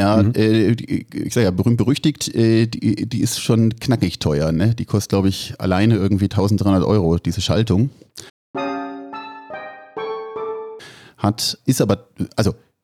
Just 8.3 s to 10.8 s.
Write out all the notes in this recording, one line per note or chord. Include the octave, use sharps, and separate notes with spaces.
C#4 G4 F5 A5 D#6
A5 E6
D#5 G5
A4 G5 C#6
A4 D6